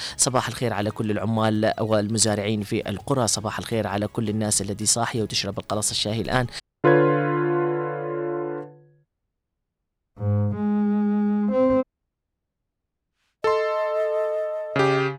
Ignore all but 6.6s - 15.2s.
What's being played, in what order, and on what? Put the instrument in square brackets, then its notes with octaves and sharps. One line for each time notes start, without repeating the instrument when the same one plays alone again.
[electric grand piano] D3 F4 B4 C#5 G#6
[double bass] G#2
G#3
C4
[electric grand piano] A4 C6 [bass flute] D#5
[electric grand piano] C#3 G4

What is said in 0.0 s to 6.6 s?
صباح الخير على كل العمال والمزارعين في القرى. صباح الخير على كل الناس التي صاحية وتشرب القلص الشاهي الآن.